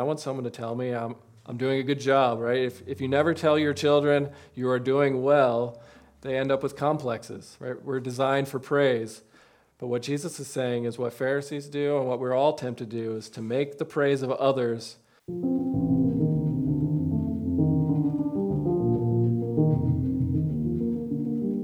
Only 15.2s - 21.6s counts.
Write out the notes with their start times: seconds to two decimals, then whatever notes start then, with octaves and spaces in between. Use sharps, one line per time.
15.28 F3
15.43 C4
15.58 C4
15.73 A1
15.89 C3
16.04 A#3
16.19 D#3
16.34 D2
16.50 C3
16.66 D2
16.81 D#3
16.96 F2
17.11 A3
17.27 A3
17.43 F2
17.58 D#3
17.72 D3
17.89 D3
18.04 D4
18.19 D4
18.35 G3
18.50 D2
18.65 F3
18.80 A#2
18.96 A#2
19.11 F3
19.26 A#2
19.42 A#3
19.57 D#3
19.72 F1
19.88 F1
20.04 F2
20.19 F1
20.34 D#3
20.49 D#2
20.65 F3
20.80 A#3
20.95 A#3
21.11 D3
21.26 A#3
21.41 G3